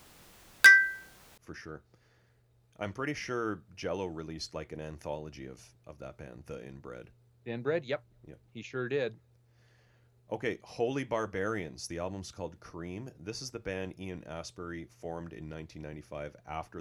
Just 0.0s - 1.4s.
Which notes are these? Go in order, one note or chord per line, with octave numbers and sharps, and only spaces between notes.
G6 B6